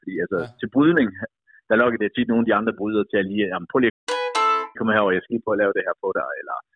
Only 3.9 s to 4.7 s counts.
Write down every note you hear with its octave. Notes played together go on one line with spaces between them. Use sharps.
B4 G#5
C4 E4 A4 E6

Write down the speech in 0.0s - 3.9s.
Fordi altså, ja. til brydning, der lukkede det tit nogle af de andre bryder til at lige, jamen, prøv lige